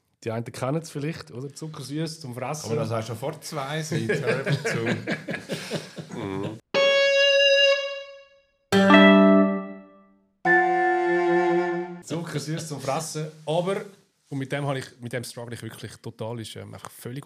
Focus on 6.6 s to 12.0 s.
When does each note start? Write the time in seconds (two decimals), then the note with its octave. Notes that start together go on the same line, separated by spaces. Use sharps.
6.75 C#5
8.72 G3
8.90 D4 E5
10.45 F3 F#5 A6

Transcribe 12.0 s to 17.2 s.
Zuckersüß zum Fressen. Aber und mit dem, habe ich, mit dem struggle ich wirklich total, ist ähm, einfach völlig